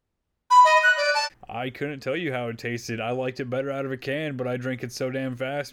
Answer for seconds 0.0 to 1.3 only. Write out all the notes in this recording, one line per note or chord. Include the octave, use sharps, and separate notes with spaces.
B5
D#5
F#6
D5
A5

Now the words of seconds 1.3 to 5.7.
I couldn't tell you how it tasted. I liked it better out of a can, but I drank it so damn fast